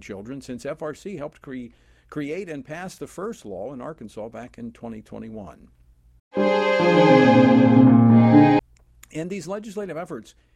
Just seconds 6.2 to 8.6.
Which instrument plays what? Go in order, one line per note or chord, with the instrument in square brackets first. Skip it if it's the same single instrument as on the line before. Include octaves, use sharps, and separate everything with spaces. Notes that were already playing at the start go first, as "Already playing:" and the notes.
[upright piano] G3 [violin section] D4 G#4 C5
[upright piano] F3
D#3
C3
A#2
C3
A#2
C3
A#2
C3
A#2
[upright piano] A#2 [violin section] C4 D#4 G#4
[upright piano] D3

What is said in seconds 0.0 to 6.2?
children since FRC helped cre- create and pass the first law in Arkansas back in 2021.